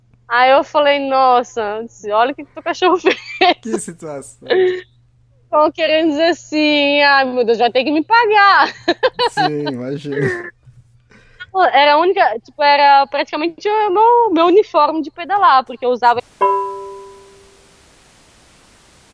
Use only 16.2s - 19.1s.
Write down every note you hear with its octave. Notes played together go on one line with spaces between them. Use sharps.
G4 D5 B5 E6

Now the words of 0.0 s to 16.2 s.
Aí eu falei, nossa, olha o que, que o cachorro fez. Que situação. Estão querendo dizer assim, ai meu Deus, vai ter que me pagar. Sim, imagina era a única, tipo, era praticamente o meu, meu uniforme de pedalar, porque eu usava